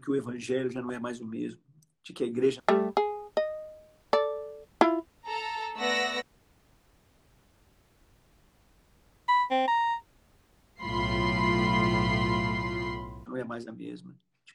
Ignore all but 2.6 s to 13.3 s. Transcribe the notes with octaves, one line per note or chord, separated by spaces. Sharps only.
G3 A3
G#4
D#5
A4 D5
E4 F4
A4 A#5
A3 B3 D5 F#5 E6 A#6
B5
C4
A#5
B1 A2 F4 B5 C6 C7